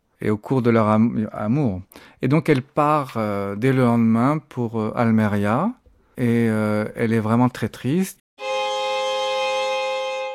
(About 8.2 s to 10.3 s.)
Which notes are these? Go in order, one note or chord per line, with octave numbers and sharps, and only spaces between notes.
G#4 C5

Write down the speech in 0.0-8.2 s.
et au cours de leur amour. Et donc elle part euh, dès le lendemain pour euh, Almeria et euh, elle est vraiment très triste.